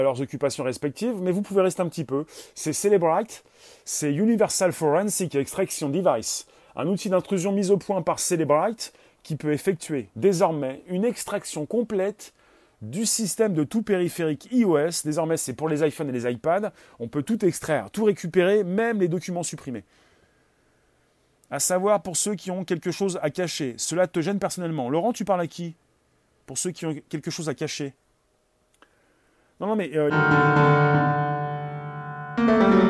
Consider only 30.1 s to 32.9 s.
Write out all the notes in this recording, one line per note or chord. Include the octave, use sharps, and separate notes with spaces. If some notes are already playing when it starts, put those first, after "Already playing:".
Already playing: D3 D#3 F#3 G3 A3
D3
D3
D#3
D3
A#3
A3
G3
F#3